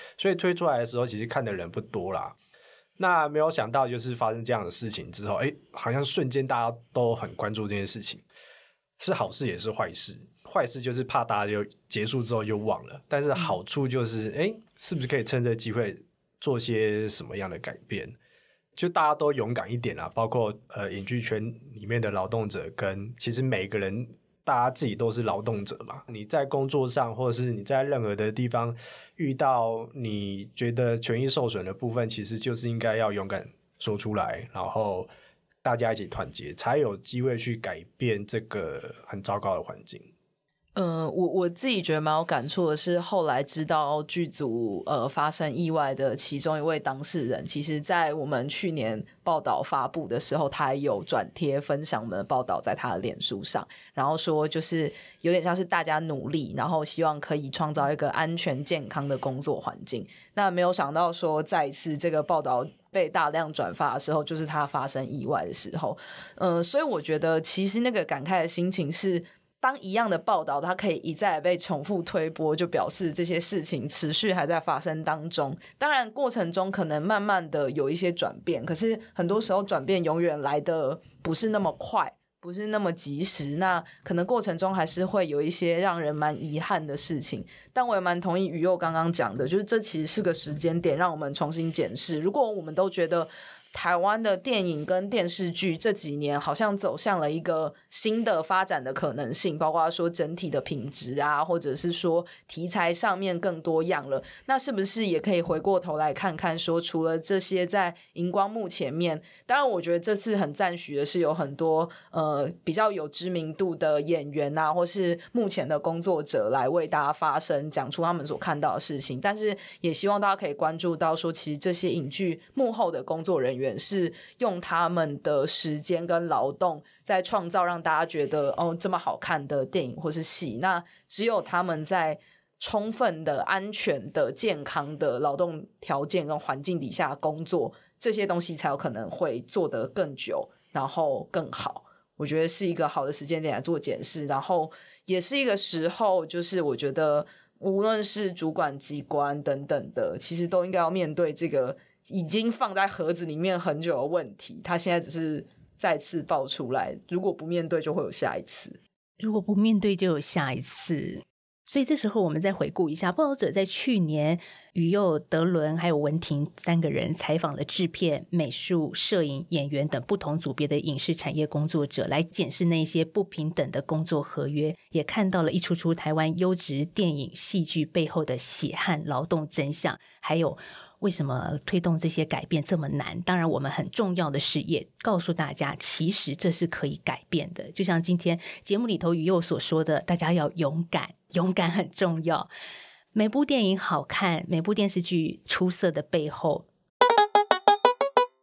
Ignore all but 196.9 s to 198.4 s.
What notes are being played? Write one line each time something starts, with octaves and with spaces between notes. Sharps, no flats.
B4
A#4
G#4
G#4
F#4
G#4
B4
C#5
B4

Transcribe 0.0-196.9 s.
所以推出来的时候，其实看的人不多啦。那没有想到，就是发生这样的事情之后，哎，好像瞬间大家都很关注这件事情，是好事也是坏事。坏事就是怕大家就结束之后又忘了，但是好处就是，哎，是不是可以趁这个机会做些什么样的改变？就大家都勇敢一点啦，包括呃，影剧圈里面的劳动者跟其实每个人，大家自己都是劳动者嘛。你在工作上，或者是你在任何的地方遇到你觉得权益受损的部分，其实就是应该要勇敢说出来，然后大家一起团结，才有机会去改变这个很糟糕的环境。嗯，我我自己觉得蛮有感触的是，后来知道剧组呃发生意外的其中一位当事人，其实在我们去年报道发布的时候，他有转贴分享我们的报道在他的脸书上，然后说就是有点像是大家努力，然后希望可以创造一个安全健康的工作环境。那没有想到说，再一次这个报道被大量转发的时候，就是他发生意外的时候。嗯，所以我觉得其实那个感慨的心情是。当一样的报道，它可以一再被重复推播，就表示这些事情持续还在发生当中。当然，过程中可能慢慢的有一些转变，可是很多时候转变永远来的不是那么快，不是那么及时。那可能过程中还是会有一些让人蛮遗憾的事情。但我也蛮同意宇佑刚刚讲的，就是这其实是个时间点，让我们重新检视。如果我们都觉得。台湾的电影跟电视剧这几年好像走向了一个新的发展的可能性，包括说整体的品质啊，或者是说题材上面更多样了。那是不是也可以回过头来看看，说除了这些在荧光幕前面，当然我觉得这次很赞许的是有很多呃比较有知名度的演员啊，或是目前的工作者来为大家发声，讲出他们所看到的事情。但是也希望大家可以关注到说，其实这些影剧幕后的工作人员。是用他们的时间跟劳动在创造让大家觉得哦这么好看的电影或是戏，那只有他们在充分的、安全的、健康的劳动条件跟环境底下工作，这些东西才有可能会做得更久，然后更好。我觉得是一个好的时间点来做检视，然后也是一个时候，就是我觉得无论是主管机关等等的，其实都应该要面对这个已经放在盒子里面很久的问题，它现在只是再次爆出来，如果不面对，就会有下一次。如果不面对，就有下一次。所以这时候，我们再回顾一下，报道者在去年，于佑、德伦还有文婷三个人采访了制片、美术、摄影、演员等不同组别的影视产业工作者，来检视那些不平等的工作合约，也看到了一出出台湾优质电影戏剧背后的血汗劳动真相，还有。为什么推动这些改变这么难？当然，我们很重要的事业告诉大家，其实这是可以改变的。就像今天节目里头宇佑所说的，大家要勇敢，勇敢很重要。每部电影好看，每部电视剧出色的背后。